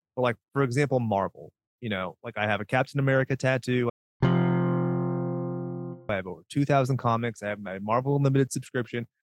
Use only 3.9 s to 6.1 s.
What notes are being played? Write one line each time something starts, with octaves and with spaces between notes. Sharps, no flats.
C3 F3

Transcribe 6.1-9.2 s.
I have over two thousand comics. I have my Marvel Unlimited subscription,